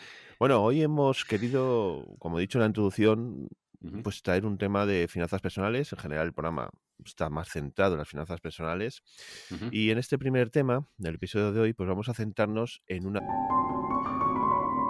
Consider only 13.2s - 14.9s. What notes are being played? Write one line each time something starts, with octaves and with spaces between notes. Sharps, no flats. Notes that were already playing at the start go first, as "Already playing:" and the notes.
Already playing: G5 G#5
A5
C6
C6
C#6
D6
C#6
B5
C6
B5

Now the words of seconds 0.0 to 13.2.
Bueno, hoy hemos querido, como he dicho en la introducción, pues traer un tema de finanzas personales. En general, el programa está más centrado en las finanzas personales. Y en este primer tema del episodio de hoy, pues vamos a centrarnos en una